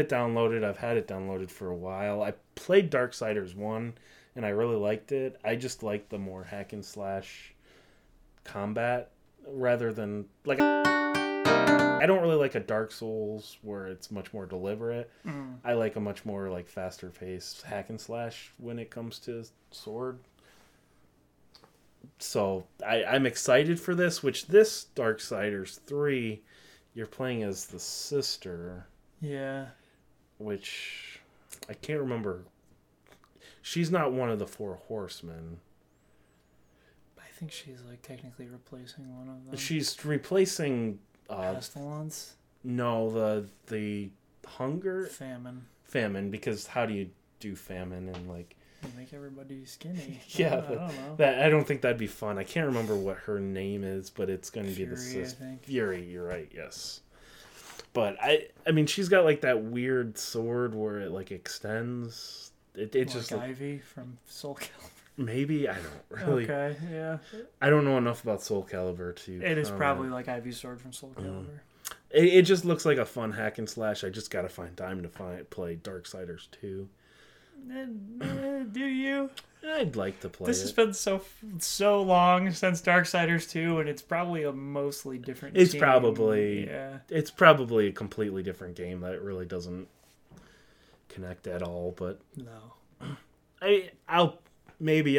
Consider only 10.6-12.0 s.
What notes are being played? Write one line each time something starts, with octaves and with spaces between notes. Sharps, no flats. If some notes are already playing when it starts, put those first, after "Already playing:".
Already playing: D4 G4
F#4
G4
C3 G3 A#3 D#4
D4
D4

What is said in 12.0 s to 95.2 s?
I don't really like a Dark Souls where it's much more deliberate. Mm. I like a much more like faster paced hack and slash when it comes to sword. So I, I'm excited for this, which this Darksiders 3 you're playing as the sister, Yeah. which I can't remember. She's not one of the four horsemen. I think she's like technically replacing one of them. She's replacing. Uh, pestilence, no, the the hunger famine. famine because how do you do famine and like You make everybody skinny. Yeah, I, but don't know. that I don't think that'd be fun. I can't remember what her name is, but it's going to be the Fury, I sis think. Fury. You're right. Yes, but I I mean she's got like that weird sword where it like extends. It it like just like, Ivy from Soul Calibur. Maybe I don't really Okay, yeah. I don't know enough about Soul Calibur to. It is comment. probably like Ivy's sword from Soul Mm. Calibur. It, it just looks like a fun hack and slash. I just gotta find time to find play Darksiders 2. Eh, eh, Do you? I'd like to play This it. has been so so long since Darksiders 2, and it's probably a mostly different. It's team. probably- yeah. it's probably a completely different game that it really doesn't connect at all. But No. I I'll maybe